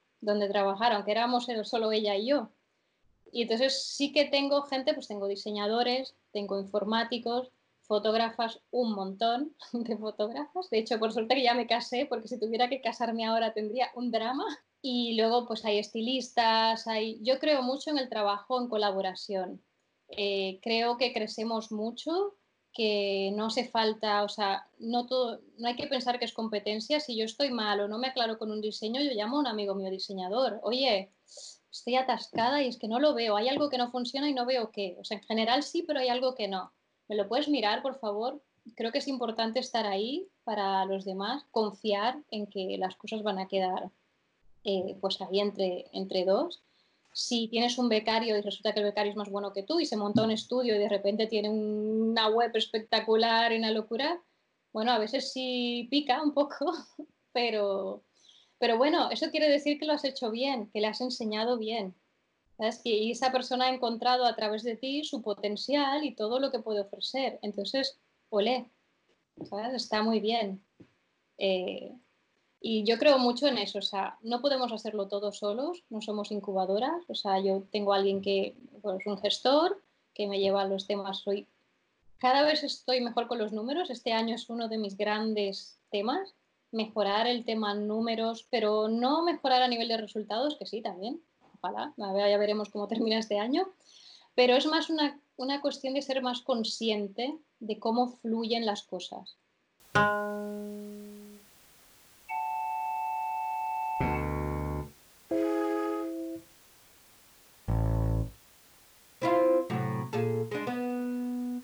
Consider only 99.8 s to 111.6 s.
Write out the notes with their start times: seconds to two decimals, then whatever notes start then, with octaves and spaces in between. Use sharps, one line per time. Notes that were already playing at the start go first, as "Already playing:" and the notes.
99.95 G#3
102.29 F#5 A5
104.00 D2 B2
105.31 E4 G#4 C5 E5
107.68 A1
109.22 C4 E4 F4
109.70 A2 C3 F#3
110.13 A#2 G#4 A4
110.51 G#3 D4
110.67 B3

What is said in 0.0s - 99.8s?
donde trabajar, aunque éramos solo ella y yo. Y entonces sí que tengo gente, pues tengo diseñadores, tengo informáticos, fotógrafas, un montón de fotógrafas. De hecho, por suerte que ya me casé, porque si tuviera que casarme ahora tendría un drama. Y luego pues hay estilistas, hay... yo creo mucho en el trabajo en colaboración. Eh, creo que crecemos mucho, que no hace falta, o sea, no, todo, no hay que pensar que es competencia. Si yo estoy mal o no me aclaro con un diseño, yo llamo a un amigo mío diseñador. Oye, estoy atascada y es que no lo veo. Hay algo que no funciona y no veo qué. O sea, en general sí, pero hay algo que no. ¿Me lo puedes mirar, por favor? Creo que es importante estar ahí para los demás, confiar en que las cosas van a quedar eh, pues ahí entre, entre dos. Si tienes un becario y resulta que el becario es más bueno que tú y se monta un estudio y de repente tiene una web espectacular y una locura, bueno, a veces sí pica un poco, pero, pero bueno, eso quiere decir que lo has hecho bien, que le has enseñado bien. ¿sabes? Y esa persona ha encontrado a través de ti su potencial y todo lo que puede ofrecer. Entonces, olé, ¿sabes? está muy bien. Eh, y yo creo mucho en eso, o sea, no podemos hacerlo todos solos, no somos incubadoras, o sea, yo tengo a alguien que pues, es un gestor que me lleva los temas, soy cada vez estoy mejor con los números, este año es uno de mis grandes temas, mejorar el tema números, pero no mejorar a nivel de resultados, que sí también, ojalá, ya veremos cómo termina este año, pero es más una, una cuestión de ser más consciente de cómo fluyen las cosas.